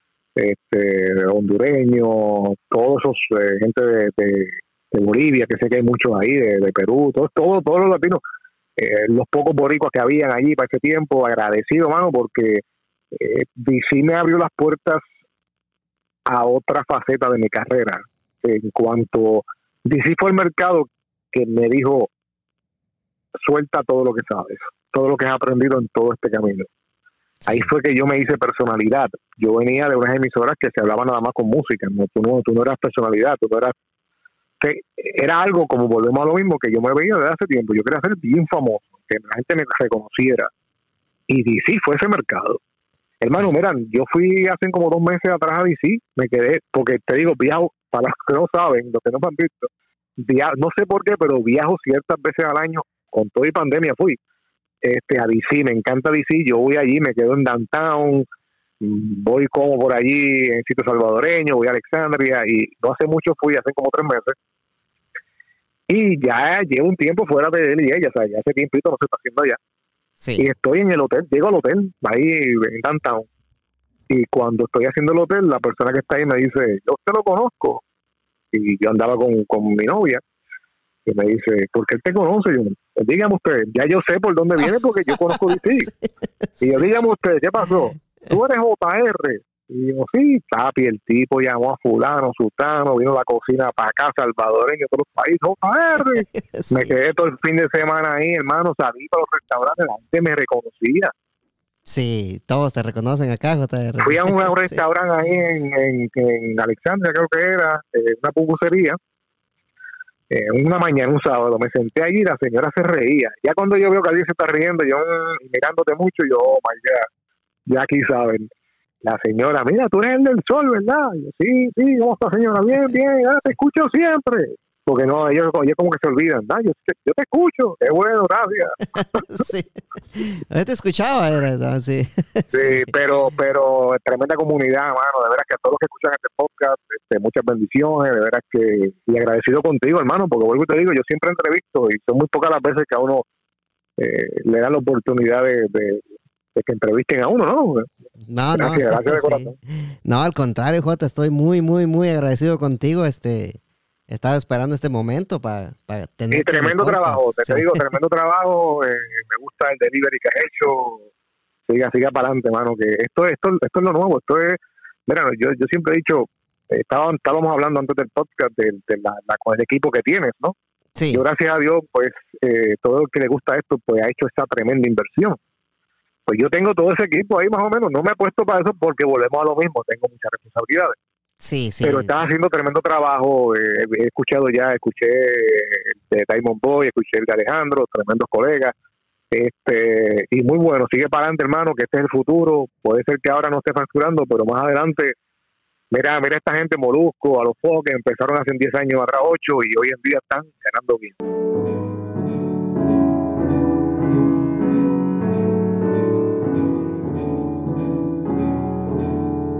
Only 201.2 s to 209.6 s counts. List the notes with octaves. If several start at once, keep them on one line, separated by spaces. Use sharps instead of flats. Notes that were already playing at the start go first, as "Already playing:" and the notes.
Already playing: F#3 A3 D4 A4
G#2 G#3 B3
D3 F#3 A3
E2 C#3 G#3 C#4 E4
E2 C#3 E3 B3 D4
C#3 E3 G#3
C#3 F#3 B3
G#2 F#3 A3
A2 G#3 D4 F#4 A4
F#2 E3 B3 F#4
E2 D3 A3 C#4
C#3 E3 B3 D4
E2 B2 F#3 C#4 G#4
E2 D3 A3